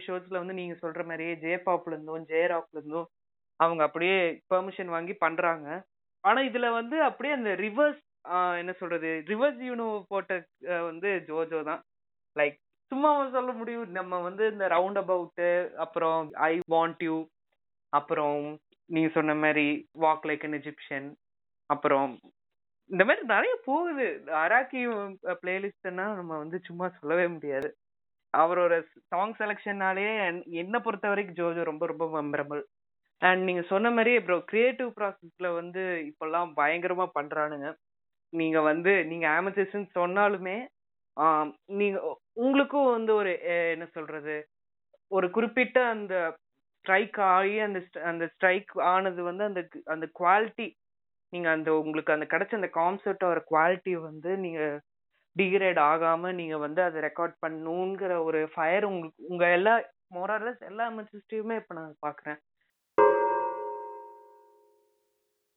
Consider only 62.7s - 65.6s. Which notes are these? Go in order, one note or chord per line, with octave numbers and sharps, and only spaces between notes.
F4 F#4 G#4 C5 C#5 A#5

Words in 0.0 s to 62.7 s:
ஷோஸ்ல வந்து நீங்க சொல்ற மாதிரியே ஜே பாப்ல இருந்தும் ஜே ராக்ல இருந்தும் அவங்க அப்படியே பெர்மிஷன் வாங்கி பண்றாங்க. ஆனா இதுல வந்து அப்படியே அந்த ரிவர்ஸ் என்ன சொல்றது ரிவர்ஸ் யூனோ போட்ட வந்து ஜோஜோ தான். லைக் சும்மா சொல்ல முடியும் நம்ம வந்து இந்த ரவுண்ட் அபவுட் அப்புறம் ஐ வாண்ட் யூ அப்புறம் நீ சொன்ன மாதிரி வாக் லைக் அன் எஜிப்சியன் அப்புறம் இந்த மாதிரி நிறைய போகுது. அராக்கி பிளேலிஸ்ட்னா நம்ம வந்து சும்மா சொல்லவே முடியாது. அவரோட சாங் செலெக்ஷன்னாலே என்ன பொறுத்த வரைக்கும் ஜோஜோ ரொம்ப ரொம்ப மெமரபிள் அண்ட் நீங்க சொன்ன மாதிரி ப்ரோ கிரியேட்டிவ் ப்ராசஸ்ல வந்து இப்பெல்லாம் பயங்கரமா பண்றானுங்க. நீங்க வந்து நீங்க ஆமசேஷன் சொன்னாலுமே நீங்க உங்களுக்கும் வந்து ஒரு என்ன சொல்றது? ஒரு குறிப்பிட்ட அந்த ஸ்ட்ரைக் ஆகி அந்த அந்த ஸ்ட்ரைக் ஆனது வந்து அந்த அந்த குவாலிட்டி நீங்க அந்த உங்களுக்கு அந்த கிடைச்ச அந்த கான்செர்ட்டோட குவாலிட்டி வந்து நீங்க டிகிரேட் ஆகாம நீங்க வந்து அதை ரெக்கார்ட் பண்ணணுங்கிற ஒரு ஃபயர் உங்களுக்கு உங்க எல்லா மோரலஸ் எல்லா மெசிஸ்டையுமே இப்ப நான் பாக்குறேன்.